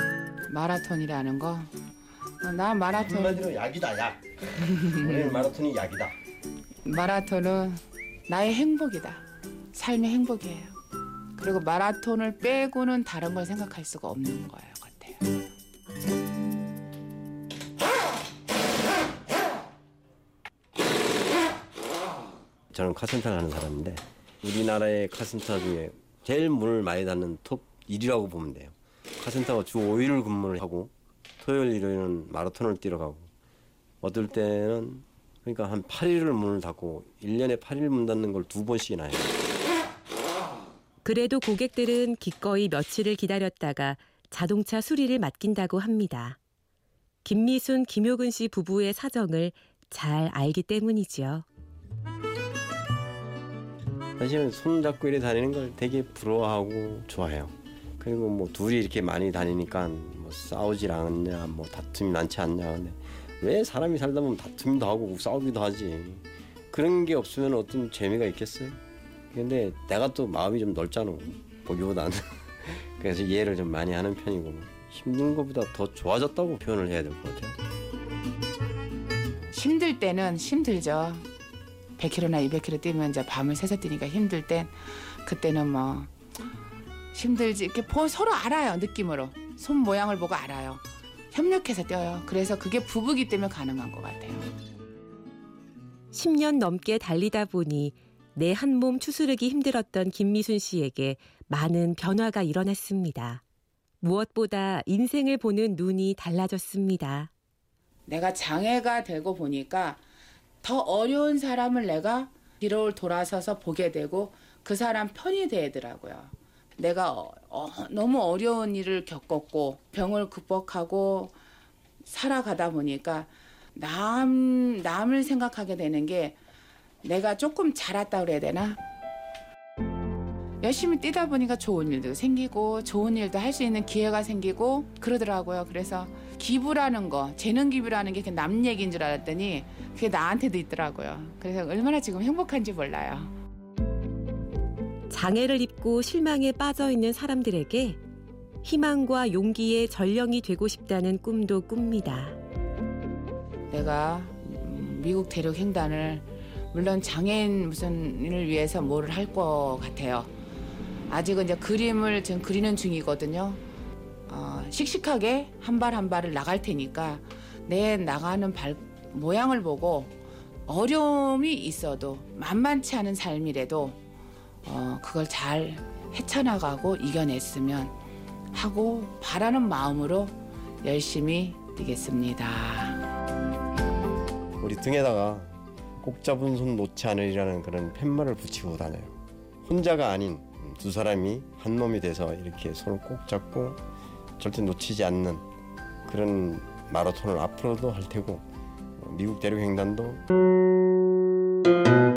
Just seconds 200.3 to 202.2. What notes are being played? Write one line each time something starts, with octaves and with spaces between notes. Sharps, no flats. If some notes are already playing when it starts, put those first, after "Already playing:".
Already playing: F#3
F3
B2